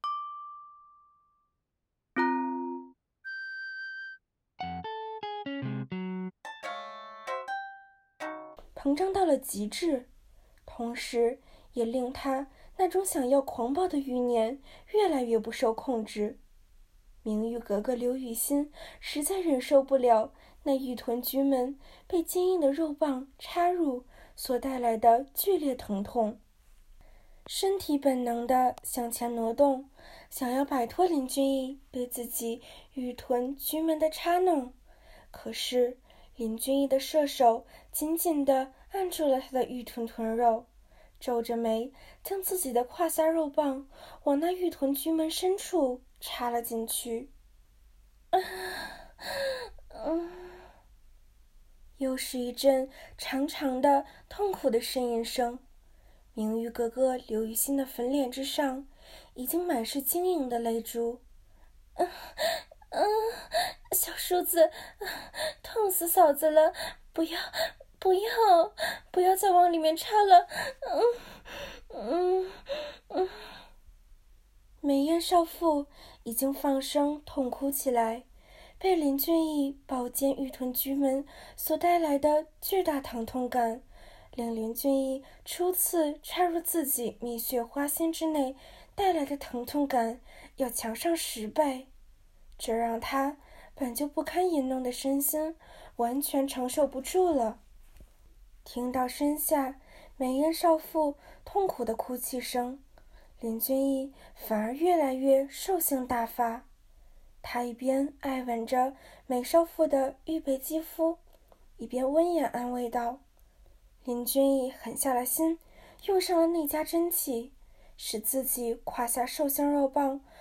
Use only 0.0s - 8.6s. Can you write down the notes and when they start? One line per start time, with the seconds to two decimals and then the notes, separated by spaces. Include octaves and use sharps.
0.04 D6
2.16 C4 F4 A#5
3.25 G6
4.60 F2 F#5
4.84 A4
5.23 G#4
5.46 C#4
5.62 C3 G#3
5.92 F#3
6.45 A5
6.63 G#3 A3 C#5 F5
7.27 F#4 C5 E5
7.48 G5
8.20 C#3 D#4 F#4 A4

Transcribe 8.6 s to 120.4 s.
膨胀到了极致，同时也令他那种想要狂暴的欲念越来越不受控制。明玉格格刘雨欣实在忍受不了。那玉臀菊门被坚硬的肉棒插入所带来的剧烈疼痛，身体本能的向前挪动，想要摆脱林俊逸对自己玉臀菊门的插弄。可是林俊逸的射手紧紧的按住了他的玉臀臀肉，皱着眉将自己的胯下肉棒往那玉臀菊门深处插了进去。啊，嗯。又是一阵长长的、痛苦的呻吟声。明玉格格刘雨欣的粉脸之上，已经满是晶莹的泪珠。嗯嗯，小叔子，痛死嫂子了！不要，不要，不要再往里面插了！嗯，嗯，嗯。美艳少妇已经放声痛哭起来，被林俊逸宝剑玉臀菊门所带来的巨大疼痛感，令林俊逸初次插入自己蜜雪花心之内带来的疼痛感要强上十倍，这让他本就不堪淫弄的身心完全承受不住了。听到身下美艳少妇痛苦的哭泣声。林俊逸反而越来越兽性大发，他一边爱吻着美少妇的玉背肌肤，一边温言安慰道：“林俊逸狠下了心，用上了内家真气，使自己胯下瘦香肉棒